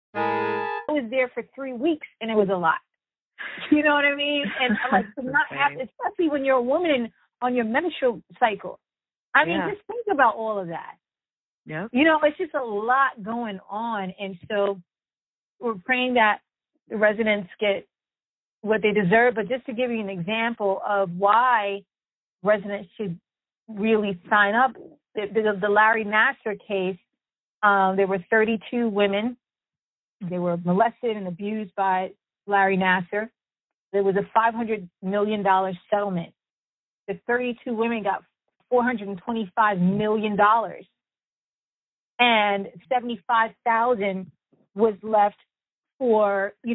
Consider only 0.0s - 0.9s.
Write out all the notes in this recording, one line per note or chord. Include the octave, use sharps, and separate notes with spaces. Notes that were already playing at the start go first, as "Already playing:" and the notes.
A2 G#3 G#4 A#4 G#5 A5 B5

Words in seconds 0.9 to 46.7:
was there for three weeks and it was a lot. You know what I mean? And like to not have, especially when you're a woman on your menstrual cycle. I mean, yeah. just think about all of that. Yeah. You know, it's just a lot going on. And so we're praying that the residents get what they deserve. But just to give you an example of why residents should really sign up, the, the, the Larry Nassar case, um, there were 32 women. They were molested and abused by Larry Nassar. There was a $500 million settlement. The 32 women got $425 million. And 75,000 was left for, you